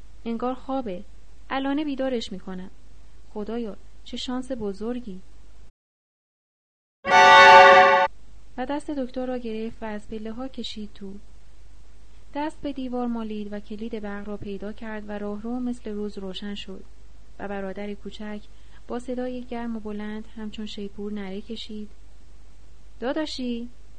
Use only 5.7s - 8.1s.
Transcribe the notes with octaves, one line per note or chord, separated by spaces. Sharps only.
G4 C#5 F#5 A5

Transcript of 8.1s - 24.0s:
و دست دکتر را گرفت و از پله ها کشید تو. دست به دیوار مالید و کلید برق را پیدا کرد و راهرو مثل روز روشن شد. و برادر کوچک با صدای گرم و بلند همچون شیپور نره کشید. داداشی